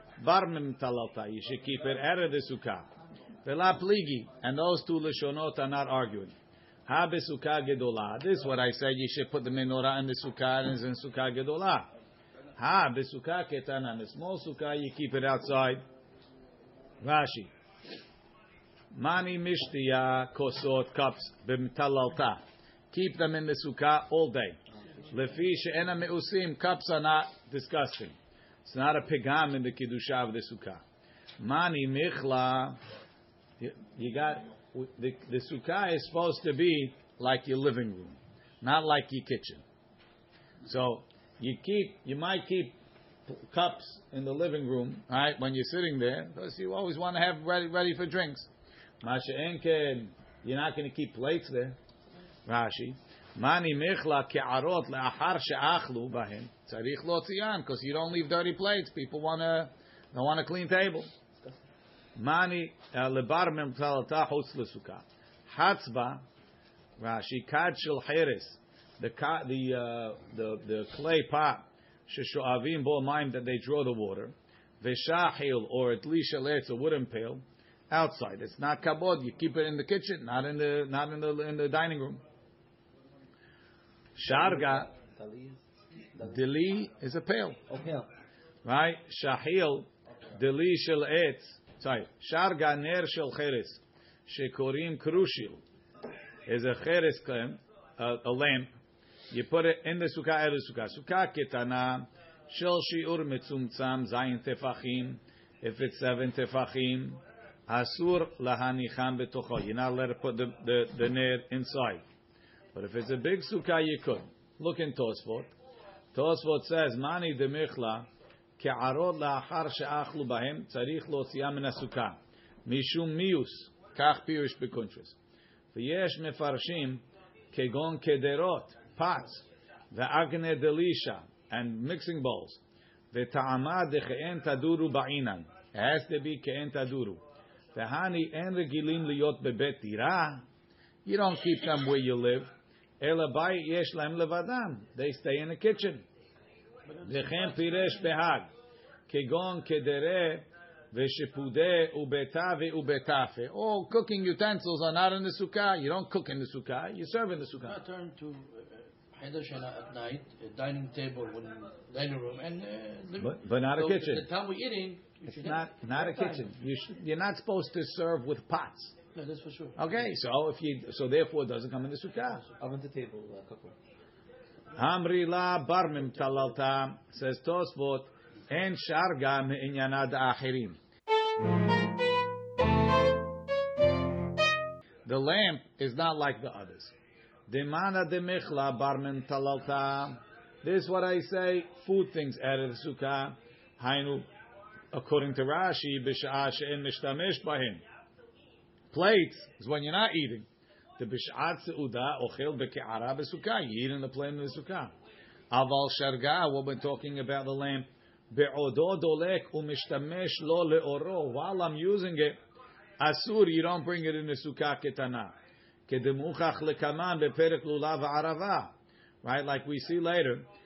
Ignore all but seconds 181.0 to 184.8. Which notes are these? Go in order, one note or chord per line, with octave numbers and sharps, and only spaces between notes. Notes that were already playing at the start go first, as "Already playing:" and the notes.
A4
A2 F3 G#3
A#4
B4
E2 C3 E3 A3 B4
C5
C#5
F2 C3 F3 D5
D#5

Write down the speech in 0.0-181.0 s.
bar mentalalta. You should keep it out of the sukkah. Vela pligi, and those two lishonot are not arguing. Ha besukkah gedolah. This is what I said. You should put the menorah in the sukkah and it's in sukkah gedolah. Ha besukkah ketana. The small sukkah you keep it outside. Rashi. Mani mishtiya kosot cups b'mtalalta. Keep them in the sukkah all day. Lefi she'ena meusim, cups are not disgusting. It's not a pigam in the kiddusha of the sukkah. Mani michla, you, got, the, the sukkah is supposed to be like your living room, not like your kitchen. So, you keep, you might keep cups in the living room, right, when you're sitting there, because you always want to have ready, ready for drinks. Masha enken, you're not going to keep plates there. Rashi, Mani michla ke'arot le'achar she'achlu bahem. Tzarich lo because you don't leave dirty plates. People want to, they want a clean table. Mani lebar mem talata chutz lesuka. Hatzba, Rashi, kad shel cheres. The, the, uh, the, the clay pot, sheshoavim bo maim, that they draw the water. Veshahil, or at least shaletz, a wooden pail, outside. It's not kabod. You keep it in the kitchen, not in the, not in the, in the dining room. Sharga, dili is a pail. Right? Shahil, dili shel etz. Sorry. Sharga ner shel cheres. Shekorim krushil. Is a cheres klem, a, a lamp. You put it in the sukkah, the sukkah. Sukkah ketana, shel shiur mitzumtzam, zayin tefachim. If it's seven tefachim, asur lahanicham betocho. You're not allowed to put the, the, the ner inside. But if it's a big sukkah, you could. Look in Tosfot. Tosfot says, Mani de michla, ke'arod la'achar she'achlu bahem, tzarich lotziyam min sukkah. Mishum mius, kach pirush bekuntris. V'yesh mefarshim, kegon kederot, pots, ve'agne delisha, and mixing bowls. Ve'ta'amad de'che'en taduru ba'inan. It has to be ke'en taduru. Ve'hani en regilim liyot bebet dirah. You don't keep them where you live. Elabai yesh laim levadam. They stay in the kitchen. V'chem piresh behag. Kegon kedere v'shepude ubeta ve'ubetafe. All cooking utensils are not in the sukkah. You don't cook in the sukkah. You serve in the sukkah. turn to uh, at night, a dining table, in dining room, and uh, the, But, but not a kitchen. The time we're eating, you It's not not a time. kitchen. You should, you're not supposed to serve with pots. No, that's for sure. Okay, so if you so therefore it doesn't come in the sukkah. Oven to table uh, cookware. Amri la barmim talalta says Tosfot en sharga me'inyana achirim.